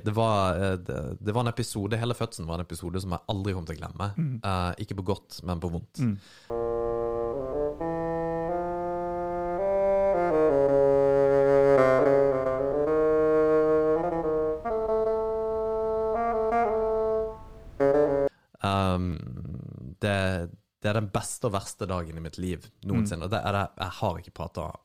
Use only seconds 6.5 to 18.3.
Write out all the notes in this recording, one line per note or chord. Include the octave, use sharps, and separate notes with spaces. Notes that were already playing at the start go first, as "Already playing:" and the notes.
Already playing: A#2
C#3
C3
D3
E3
F3
G3
F3
D#3
C#3
C#3
C3
D3
C#3
C3
C3
C#3
D3
D#3
E3
F3
E3
D#3
A#3
A3
A3
A3
A#3
A3
A#3
G#3
A3
C#3
D3
C#3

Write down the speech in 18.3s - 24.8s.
Um, det, det er den beste og verste dagen i mitt liv noensinne. Og det er det, jeg har ikke prata